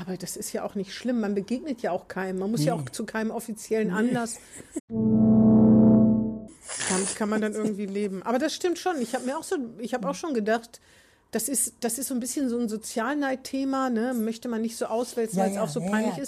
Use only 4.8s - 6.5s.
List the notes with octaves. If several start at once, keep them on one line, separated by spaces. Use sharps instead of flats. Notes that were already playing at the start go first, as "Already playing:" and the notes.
B1 G#2 A3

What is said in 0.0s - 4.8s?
Aber das ist ja auch nicht schlimm. Man begegnet ja auch keinem. Man muss ja Nee. auch zu keinem offiziellen Anlass.